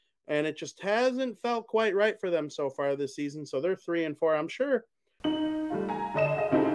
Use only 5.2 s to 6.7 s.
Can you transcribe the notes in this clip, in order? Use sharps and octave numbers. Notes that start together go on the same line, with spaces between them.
D#4 F#7
G3 A3 F4
G#5 A#5
D3 D4 D#5 E7
G#4 D#5 F5
C#3 C4 D#4 E4 G4 A4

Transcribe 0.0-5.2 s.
and it just hasn't felt quite right for them so far this season. So they're three and four. I'm sure,